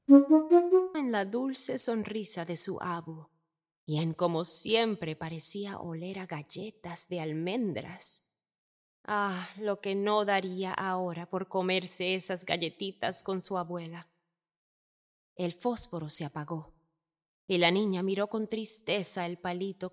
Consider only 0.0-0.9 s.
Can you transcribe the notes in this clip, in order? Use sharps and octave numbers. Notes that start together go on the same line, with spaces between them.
C#4
D#4
F4
F#4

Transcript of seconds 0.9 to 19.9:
en la dulce sonrisa de su abu y en como siempre parecía oler a galletas de almendras. Ah, lo que no daría ahora por comerse esas galletitas con su abuela. El fósforo se apagó, y la niña miró con tristeza el palito